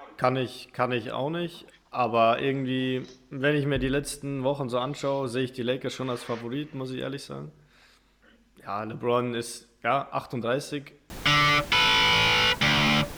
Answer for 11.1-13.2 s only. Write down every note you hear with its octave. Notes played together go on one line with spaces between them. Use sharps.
D3
A4 B4
D2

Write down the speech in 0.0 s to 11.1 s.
Kann ich, kann ich auch nicht. Aber irgendwie, wenn ich mir die letzten Wochen so anschaue, sehe ich die Lakers schon als Favorit, muss ich ehrlich sagen. Ja, LeBron ist ja 38,